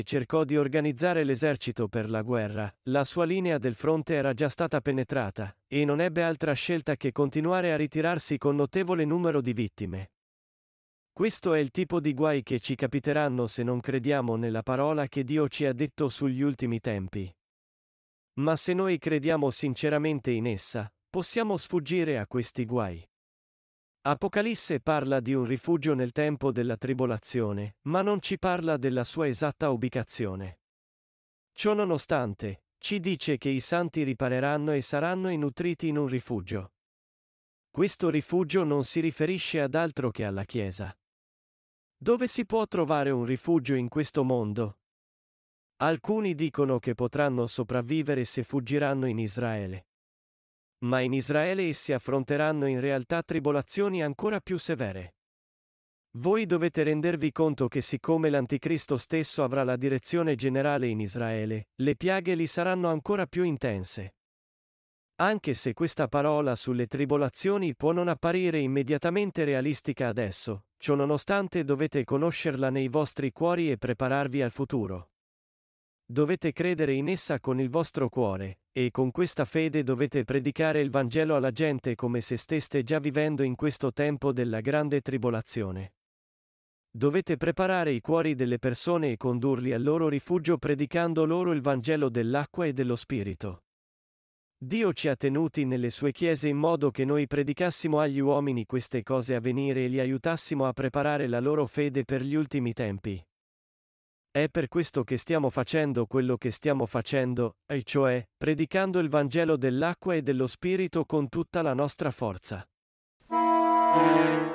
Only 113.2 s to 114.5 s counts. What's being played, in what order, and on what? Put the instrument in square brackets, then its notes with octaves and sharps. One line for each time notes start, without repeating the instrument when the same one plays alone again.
[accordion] A#3 E4
[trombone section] D#3 E3